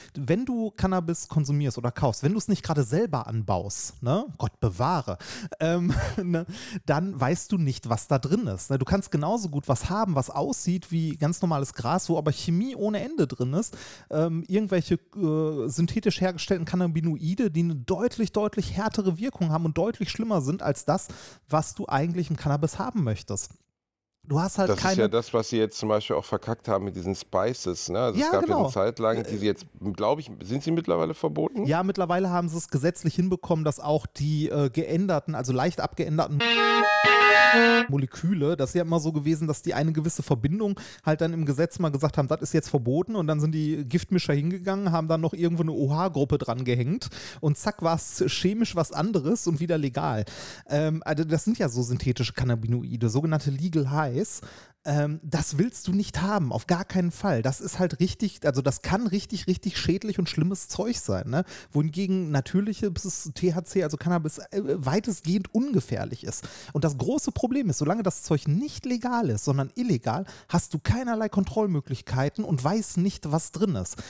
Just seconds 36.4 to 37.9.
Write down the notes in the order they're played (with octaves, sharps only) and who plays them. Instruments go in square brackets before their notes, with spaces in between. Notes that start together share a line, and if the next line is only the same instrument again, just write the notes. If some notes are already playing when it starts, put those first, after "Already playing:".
Already playing: [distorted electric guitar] A#3
[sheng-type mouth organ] G#4
D#5 G#5
[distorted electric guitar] B3 [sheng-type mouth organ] G#4
[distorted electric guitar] A#3
B3
[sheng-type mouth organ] D#5 G#5
A#3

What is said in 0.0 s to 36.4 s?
Wenn du Cannabis konsumierst oder kaufst, wenn du es nicht gerade selber anbaust, ne, Gott bewahre, ähm, ne, dann weißt du nicht, was da drin ist. Ne? Du kannst genauso gut was haben, was aussieht wie ganz normales Gras, wo aber Chemie ohne Ende drin ist. Ähm, irgendwelche äh, synthetisch hergestellten Cannabinoide, die eine deutlich, deutlich härtere Wirkung haben und deutlich schlimmer sind als das, was du eigentlich im Cannabis haben möchtest. Du hast halt das keine. ist ja das, was sie jetzt zum Beispiel auch verkackt haben mit diesen Spices. Ne? Also ja, es gab genau. ja eine Zeit lang, die sie jetzt, glaube ich, sind sie mittlerweile verboten? Ja, mittlerweile haben sie es gesetzlich hinbekommen, dass auch die äh, geänderten, also leicht abgeänderten